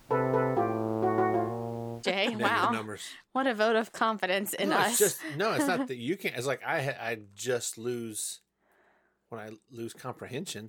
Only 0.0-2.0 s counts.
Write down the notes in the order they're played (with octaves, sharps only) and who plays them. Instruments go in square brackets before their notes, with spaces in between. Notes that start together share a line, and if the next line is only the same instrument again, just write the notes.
[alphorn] C3 [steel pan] A4 B4
[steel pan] A4 B4
[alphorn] A2 [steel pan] F4 G4
[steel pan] F#4
F#4
F4
[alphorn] A#2